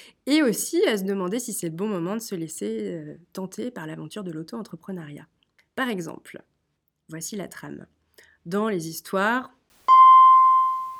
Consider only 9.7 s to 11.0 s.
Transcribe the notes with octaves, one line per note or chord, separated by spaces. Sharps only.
C6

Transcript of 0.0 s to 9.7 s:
et aussi à se demander si c'est le bon moment de se laisser euh, tenter par l'aventure de l'auto-entrepreneuriat. Par exemple, voici la trame. Dans les histoires,